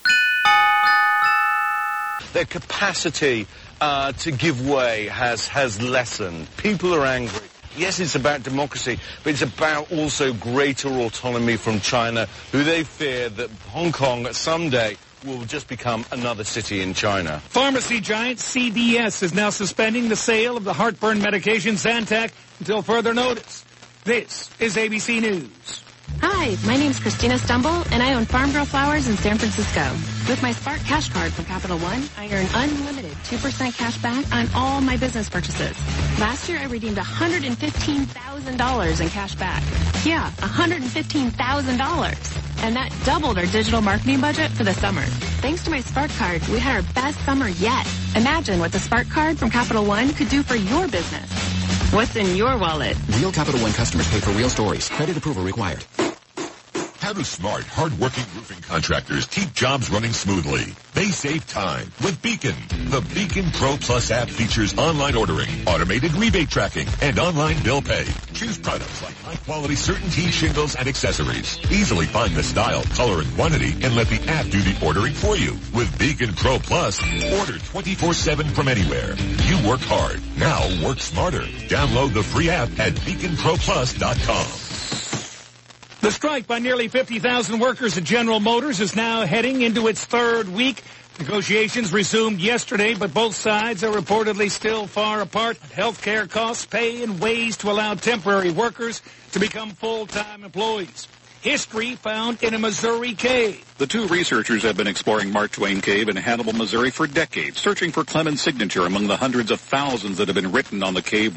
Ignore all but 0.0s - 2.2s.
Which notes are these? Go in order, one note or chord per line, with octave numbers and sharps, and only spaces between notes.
F#6 A6 D#7 F#7
G#5 D#6 A6 C#7 F#7
D#6 F#6 A6
E6 A6 E7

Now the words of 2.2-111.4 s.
Their capacity uh, to give way has has lessened. People are angry. Yes, it's about democracy, but it's about also greater autonomy from China, who they fear that Hong Kong someday will just become another city in China. Pharmacy giant CVS is now suspending the sale of the heartburn medication Zantac until further notice. This is ABC News. Hi, my name's Christina Stembel, and I own Farm Girl Flowers in San Francisco. With my Spark Cash Card from Capital One, I earn unlimited 2% cash back on all my business purchases. Last year, I redeemed $115,000 in cash back. Yeah, $115,000. And that doubled our digital marketing budget for the summer. Thanks to my Spark Card, we had our best summer yet. Imagine what the Spark Card from Capital One could do for your business. What's in your wallet? Real Capital One customers pay for real stories. Credit approval required. How do smart, hard-working roofing contractors keep jobs running smoothly? They save time with Beacon. The Beacon Pro Plus app features online ordering, automated rebate tracking, and online bill pay. Choose products like high-quality CertainTeed shingles and accessories. Easily find the style, color, and quantity, and let the app do the ordering for you. With Beacon Pro Plus, order 24-7 from anywhere. You work hard. Now work smarter. Download the free app at beaconproplus.com. The strike by nearly 50,000 workers at General Motors is now heading into its third week. Negotiations resumed yesterday, but both sides are reportedly still far apart. Health care costs, pay, and ways to allow temporary workers to become full-time employees. History found in a Missouri cave. The two researchers have been exploring Mark Twain Cave in Hannibal, Missouri for decades, searching for Clemens' signature among the hundreds of thousands that have been written on the cave